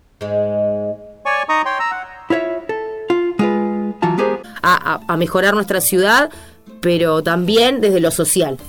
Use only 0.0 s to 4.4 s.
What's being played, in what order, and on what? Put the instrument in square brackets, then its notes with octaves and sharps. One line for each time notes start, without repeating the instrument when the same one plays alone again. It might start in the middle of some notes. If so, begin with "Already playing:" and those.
[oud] G#2 G#3
[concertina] C#5 D5 G#5 C#6
D#4 D#5 A#5 C#6 D#6
C#5 G5 C6
A#5 E6
F#5
[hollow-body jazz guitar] E4 F4 C#5 E5
A4
F4
G#3 F4 B4
E3 F#3 F4 A5
G#3 B3 G4 G#4 A#4 C5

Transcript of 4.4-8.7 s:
a, mejorar nuestra ciudad, pero también desde lo social.